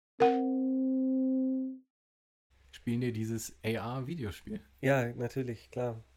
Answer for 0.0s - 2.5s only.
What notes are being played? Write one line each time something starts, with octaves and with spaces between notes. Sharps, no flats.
C4 A#4 F#5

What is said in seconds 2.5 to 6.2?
Spielen dir dieses AR-Videospiel. Ja, natürlich, klar.